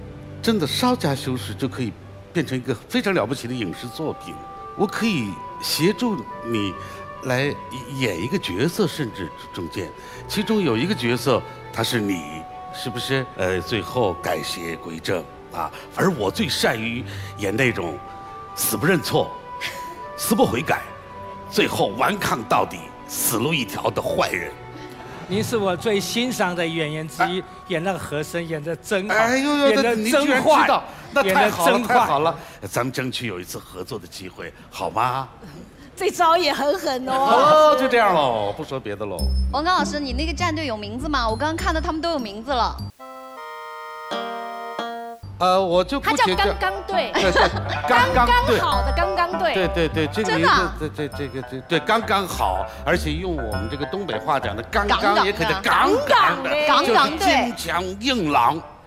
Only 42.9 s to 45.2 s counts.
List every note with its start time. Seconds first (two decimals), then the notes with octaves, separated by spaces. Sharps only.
43.00 C4 E5
43.37 A#4 D#5 C6
44.11 G3 A#3
44.79 A#3